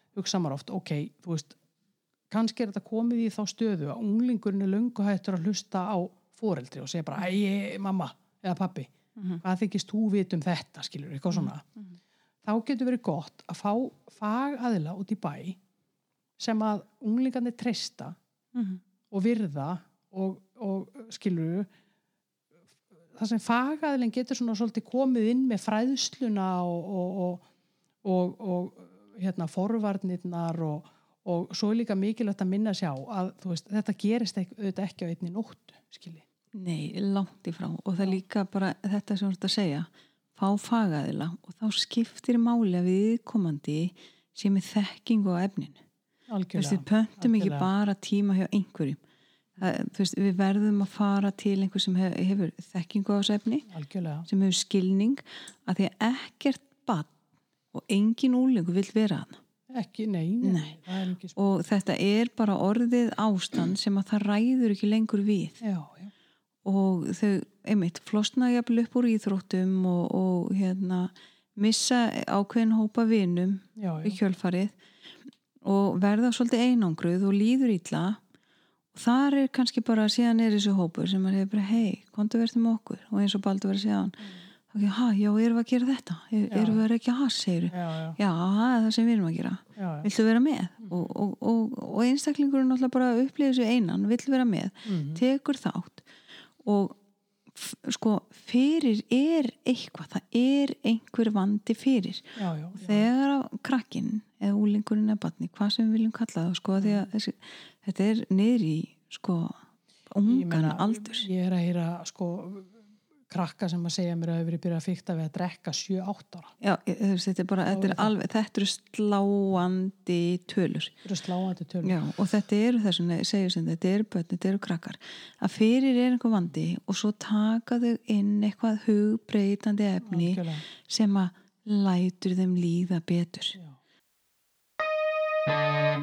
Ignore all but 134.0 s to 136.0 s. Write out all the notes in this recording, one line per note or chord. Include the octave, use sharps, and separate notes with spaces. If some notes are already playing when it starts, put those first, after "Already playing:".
D#5
D3 A4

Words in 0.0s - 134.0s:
hugsa maður oft, ok, þú veist kannski er þetta komið í þá stöðu að unglingurinn er löngu hættur að hlusta á foreldri og segja bara, æ, mamma eða pappi, hvað þykist þú vit um þetta, skilur, eitthvað svona. Þá getur verið gott að fá fagaðila út í bæ sem að unglingarnir treysta og virða og, og skilur það sem fagaðilin getur svona svolítið komið inn með fræðsluna og, og, og, og, og hérna forvarnirnar og, og svo er líka mikilvægt að minna sjá að veist, þetta gerist ekki, auðvitað ekki á einni nóttu skilji. Nei, langt í frá. Og það er líka bara þetta sem þú ert að segja. Fá fagaðila og þá skiptir máli að viðkomandi sem er þekkingu á efninu. Þú veist, við pöntum ekki algjörlega. bara tíma hjá einhverjum. Það, veist, við verðum að fara til einhver sem hefur, hefur þekkingu á þessu efni algjörlega, sem hefur skilning að því að ekkert bann og engin úlingu vil vera hana ekki, nei, nei, Nei. er og þetta er bara orðið ástand sem að það ræður ekki lengur við. Já, já, og þau, einmitt, flosna jafnvel upp úr íþróttum og, og hérna, missa ákveðin hópa vinum Já, í kjölfarið og verða svolítið einangruð og líður illa. Og þar er kannski bara síðan er þessu hópur sem hefur bara hei, kontu verður með okkur. Og eins og Baldur verður hann mm. Ha, já, erum við að gera þetta? Er, erum við að reykja hass, segir Já, já. já, það er það sem við erum að gera. Já, já. viltu vera með? Og, og, og, og einstaklingurinn náttúrulega bara upplýði þessu einan vill vera með, Mhm. tekur þátt. Og sko fyrir er eitthvað það er einhver vandi fyrir. Já, já, og þegar krakkinn eða úlingurinn eða batni, hvað sem við viljum kalla það sko, að þessi, þetta er niður í sko Ég ungan meina, aldur. ég er að heyra sko krakka sem að segja mér að hefur verið byrjað að fykta við að drekka 7-8 ára Já, þetta er bara, þetta er alveg þetta eru sláandi tölur þetta eru sláandi tölur Já, og þetta eru þessum, segjum sem þetta eru börn, þetta eru krakkar að fyrir er einhver vandi og svo taka þau inn eitthvað hugbreytandi efni Algjörlega. sem að lætur þeim líða betur Já.